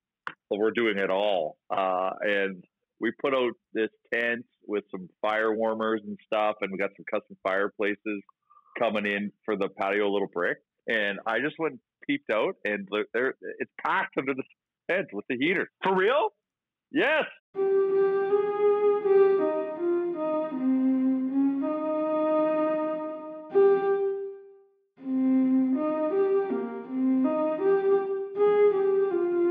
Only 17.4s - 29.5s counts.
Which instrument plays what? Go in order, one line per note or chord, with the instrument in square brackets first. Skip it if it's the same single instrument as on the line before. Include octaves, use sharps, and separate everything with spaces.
[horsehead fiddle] G4
G4
G#4
G4
D#4
F4
D#4
C4
C#4
D#4
G4
C4
D#4
G4
A#3
C4
D#4
G4
G#4
G4
F4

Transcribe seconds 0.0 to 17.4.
well, we're doing it all, uh, and we put out this tent with some fire warmers and stuff, and we got some custom fireplaces coming in for the patio little brick. And I just went peeped out, and there- there it's packed under the tent with the heaters. For real? Yes,